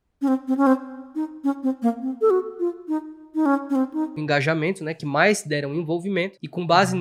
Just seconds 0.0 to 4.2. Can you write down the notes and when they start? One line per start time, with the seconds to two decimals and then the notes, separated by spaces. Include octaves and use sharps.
0.22 C#4
0.28 C4
0.48 C4
0.57 C#4
0.67 C4
1.15 D#4
1.44 C#4
1.63 C4
1.82 A#3
2.01 C4
2.21 A4
2.30 F#4
2.59 F4
2.88 D#4
3.35 D#4
3.46 C#4
3.70 C#4
3.75 C4
3.94 D#4